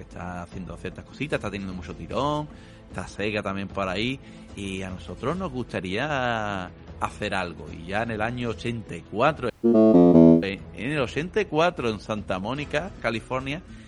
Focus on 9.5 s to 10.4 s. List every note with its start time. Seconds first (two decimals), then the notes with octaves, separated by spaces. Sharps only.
9.64 A#2
9.74 A2
9.93 F2
10.14 E2